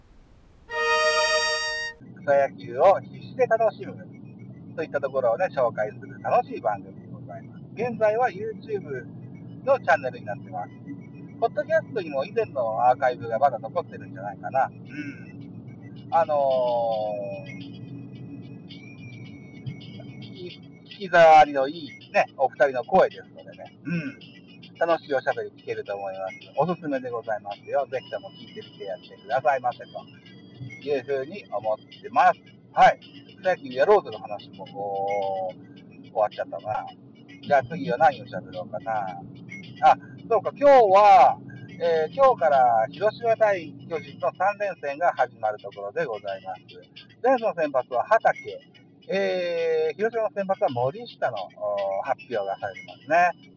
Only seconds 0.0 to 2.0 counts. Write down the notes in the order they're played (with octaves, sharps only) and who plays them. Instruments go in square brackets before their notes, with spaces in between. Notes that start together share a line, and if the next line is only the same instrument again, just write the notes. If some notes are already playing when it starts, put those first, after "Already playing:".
[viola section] A#4 D#5 [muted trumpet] A#5